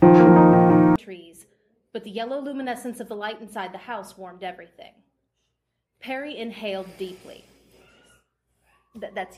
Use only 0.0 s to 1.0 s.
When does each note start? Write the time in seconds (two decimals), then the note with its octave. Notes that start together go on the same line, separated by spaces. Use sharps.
0.02 D#3 F3
0.19 A#3
0.27 F3
0.36 D#4
0.53 D#3
0.70 D#3